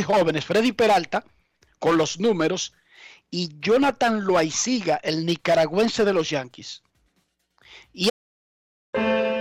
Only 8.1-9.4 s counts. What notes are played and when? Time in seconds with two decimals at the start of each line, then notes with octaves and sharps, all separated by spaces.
8.94 A3 C5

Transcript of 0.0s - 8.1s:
jóvenes, Freddy Peralta, con los números, y Jonathan Loaiziga, el nicaragüense de los Yankees. Y